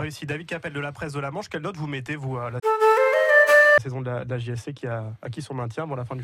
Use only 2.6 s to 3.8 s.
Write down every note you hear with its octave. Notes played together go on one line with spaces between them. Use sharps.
A4
A4
C5
D#5
D5
D5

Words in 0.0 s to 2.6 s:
Réussi. David Capel de la presse de la Manche, quelle note vous mettez, vous, à la